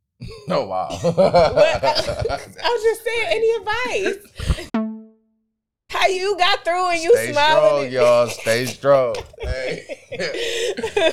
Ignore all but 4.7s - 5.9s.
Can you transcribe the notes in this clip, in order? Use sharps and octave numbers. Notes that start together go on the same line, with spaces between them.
A3